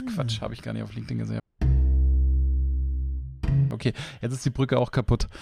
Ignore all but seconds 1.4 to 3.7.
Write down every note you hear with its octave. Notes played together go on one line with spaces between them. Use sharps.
C2
C#3 E3